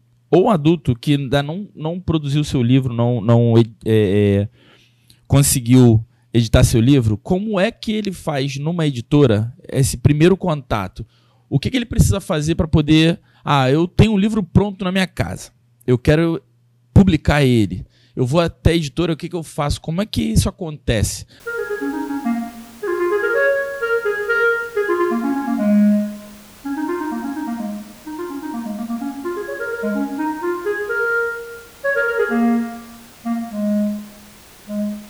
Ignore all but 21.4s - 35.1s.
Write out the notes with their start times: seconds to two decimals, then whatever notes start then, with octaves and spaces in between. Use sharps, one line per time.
21.46 A#4
21.58 G#4
21.70 G#4
21.81 C#4
21.93 D#4
22.09 C#4
22.25 A#3
22.83 G#4
22.88 F4
22.99 F4
23.12 G#4
23.23 A#4
23.35 C#5
23.82 A#4
24.05 G#4
24.29 A#4
24.76 G#4
24.88 F4
25.00 F4
25.11 A#3
25.24 C#4
25.36 C#4
25.47 A#3
25.59 G#3
26.65 C#4
26.77 D#4
26.88 F4
27.00 D#4
27.12 A#3
27.23 C#4
27.36 D#4
27.47 A#3
27.59 G#3
28.06 D#4
28.18 F4
28.30 C#4
28.42 D#4
28.54 A#3
28.66 G#3
28.78 A#3
28.89 A#3
29.01 C#4
29.24 F4
29.36 G#4
29.48 C#5
29.60 A#4
29.72 A#4
29.83 G#3
29.95 C#4
30.18 D#4
30.42 F4
30.66 G#4
30.89 A#4
31.84 C#5
31.96 A#4
32.08 A#4
32.19 G#4
32.31 A#3
33.25 A#3
33.49 G#3
34.67 G#3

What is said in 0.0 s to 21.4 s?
ou um adulto que ainda não, não produziu seu livro, não, não é, é, conseguiu editar seu livro, como é que ele faz numa editora esse primeiro contato? O que, que ele precisa fazer para poder. Ah, eu tenho um livro pronto na minha casa. Eu quero publicar ele eu vou até a editora, o que, que eu faço? Como é que isso acontece?